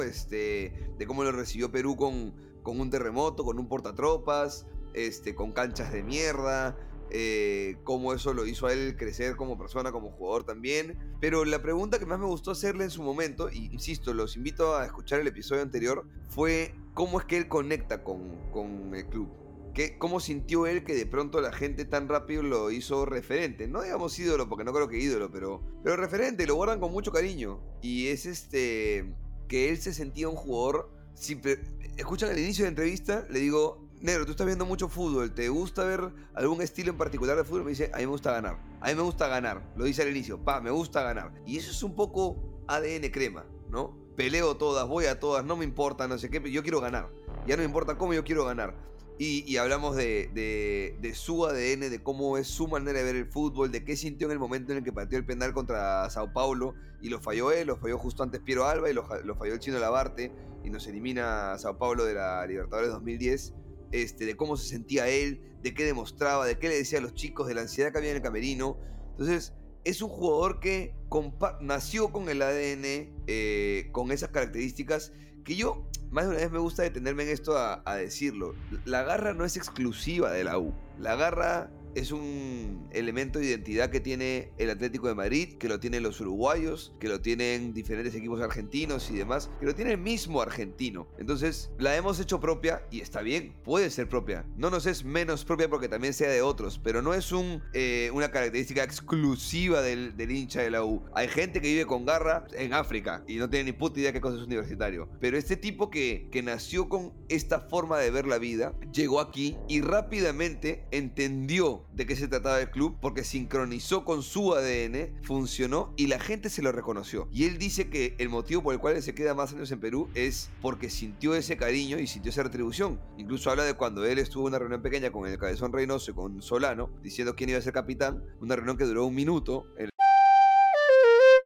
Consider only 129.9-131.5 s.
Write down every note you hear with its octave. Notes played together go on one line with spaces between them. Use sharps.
G5
D5
C5
A#4
C5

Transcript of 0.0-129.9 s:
este, de cómo lo recibió Perú con, con un terremoto, con un portatropas, este, con canchas de mierda, eh, cómo eso lo hizo a él crecer como persona, como jugador también. Pero la pregunta que más me gustó hacerle en su momento, y insisto, los invito a escuchar el episodio anterior, fue cómo es que él conecta con, con el club. ¿Qué, ¿Cómo sintió él que de pronto la gente tan rápido lo hizo referente? No digamos ídolo, porque no creo que ídolo, pero, pero referente, lo guardan con mucho cariño. Y es este. que él se sentía un jugador. Siempre, escuchan el inicio de la entrevista, le digo, Negro, tú estás viendo mucho fútbol, ¿te gusta ver algún estilo en particular de fútbol? Me dice, a mí me gusta ganar. A mí me gusta ganar. Lo dice al inicio, pa, me gusta ganar. Y eso es un poco ADN crema, ¿no? Peleo todas, voy a todas, no me importa, no sé qué, yo quiero ganar. Ya no me importa cómo yo quiero ganar. Y, hablamos de, su ADN, de cómo es su manera de ver el fútbol, de qué sintió en el momento en el que pateó el penal contra Sao Paulo y lo falló él, lo falló justo antes Piero Alba y lo, falló el chino Labarte y nos elimina Sao Paulo de la Libertadores 2010. Este, de cómo se sentía él, de qué demostraba, de qué le decía a los chicos, de la ansiedad que había en el camerino. Entonces, es un jugador que nació con el ADN, eh, con esas características, que yo más de una vez me gusta detenerme en esto a decirlo. La garra no es exclusiva de la U. La garra es un elemento de identidad que tiene el Atlético de Madrid, que lo tienen los uruguayos, que lo tienen diferentes equipos argentinos y demás, que lo tiene el mismo argentino. Entonces, la hemos hecho propia y está bien, puede ser propia. No nos es menos propia porque también sea de otros, pero no es eh, una característica exclusiva del, del hincha de la U. Hay gente que vive con garra en África y no tiene ni puta idea qué cosa es universitario. Pero este tipo que, que nació con esta forma de ver la vida, llegó aquí y rápidamente entendió de qué se trataba el club porque sincronizó con su ADN, funcionó y la gente se lo reconoció. Y él dice que el motivo por el cual él se queda más años en Perú es porque sintió ese cariño y sintió esa retribución. Incluso habla de cuando él estuvo en una reunión pequeña con el Cabezón Reynoso y con Solano, diciendo quién iba a ser capitán, una reunión que duró un minuto en